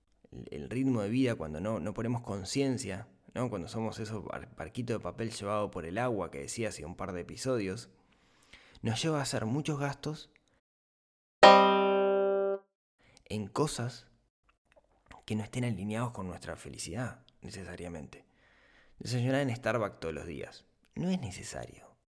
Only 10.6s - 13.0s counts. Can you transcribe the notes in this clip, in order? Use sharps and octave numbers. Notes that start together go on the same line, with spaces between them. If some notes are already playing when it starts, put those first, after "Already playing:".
G3 C4 D#5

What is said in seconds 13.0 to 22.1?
en cosas que no estén alineados con nuestra felicidad, necesariamente. Desayunar en Starbucks todos los días. No es necesario,